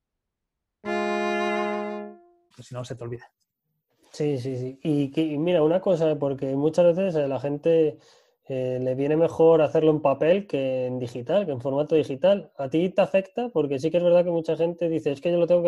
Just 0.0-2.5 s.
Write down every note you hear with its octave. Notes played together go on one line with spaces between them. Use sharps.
G#3 F4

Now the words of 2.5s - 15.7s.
que si no se te olvida. Sí, sí, sí. Y, mira, una cosa, porque muchas veces a la gente eh, le viene mejor hacerlo en papel que en digital, que en formato digital. ¿A ti te afecta? Porque sí que es verdad que mucha gente dice, es que yo lo tengo que